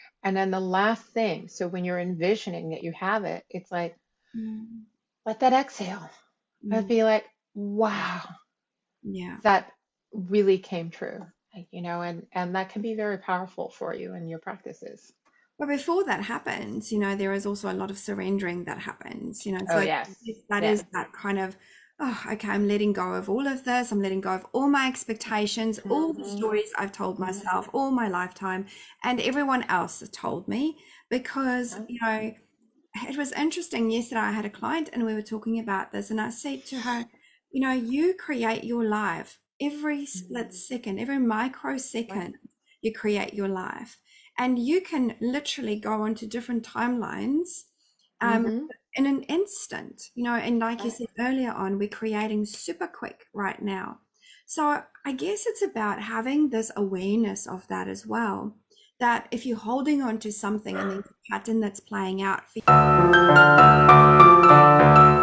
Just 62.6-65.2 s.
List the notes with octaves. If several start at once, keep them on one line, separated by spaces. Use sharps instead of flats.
D2 E6
F3
G6
D3
F6
D2 E6
D2 D6
F3 D6
E6
D3 D6
D2
E6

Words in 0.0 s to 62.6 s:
And then the last thing, so when you're envisioning that you have it, it's like, Mm, let that exhale. I'd mm, be like, wow. Yeah. that really came true you know and and that can be very powerful for you in your practices But before that happens, you know, there is also a lot of surrendering that happens, you know. oh So yes that is that kind of, oh, okay, I'm letting go of all of this. I'm letting go of all my expectations, all the hmm stories I've told myself, all my lifetime, and everyone else has told me. Because, you know, it was interesting. Yesterday, I had a client and we were talking about this, and I said to her, you know, you create your life every split second, every microsecond, you create your life. And you can literally go onto different timelines um, hmm in an instant, you know, and like you said earlier on, we're creating super quick right now. So I guess it's about having this awareness of that as well. That if you're holding on to something and there's a pattern that's playing out for